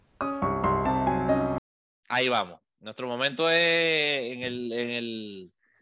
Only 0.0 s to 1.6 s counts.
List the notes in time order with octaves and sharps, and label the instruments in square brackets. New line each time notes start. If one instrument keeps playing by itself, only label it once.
[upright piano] C#4 D#6
C2 C#6
C2 C6
C3 A5
F#3 G#5
C#4 D#5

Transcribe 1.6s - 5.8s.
ahí vamos. Nuestro momento es en el,